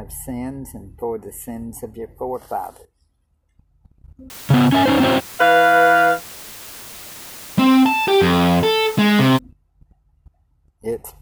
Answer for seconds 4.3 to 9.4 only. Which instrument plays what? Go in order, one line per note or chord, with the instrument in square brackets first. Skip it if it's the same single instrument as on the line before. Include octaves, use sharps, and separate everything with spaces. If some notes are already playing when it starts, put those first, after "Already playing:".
[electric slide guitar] C#3 B3
C#4 E5 G#5
C#4 D#4 C5
C4 C#4 E4 F#4 C5 G5
[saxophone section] E3 B4 F5
[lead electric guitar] C4
A5
G4
F2
A4
G#3
C3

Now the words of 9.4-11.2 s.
It's